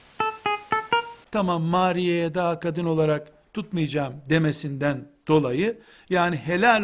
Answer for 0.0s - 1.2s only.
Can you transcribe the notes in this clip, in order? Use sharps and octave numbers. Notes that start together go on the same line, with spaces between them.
A4
G#4
A4
A#4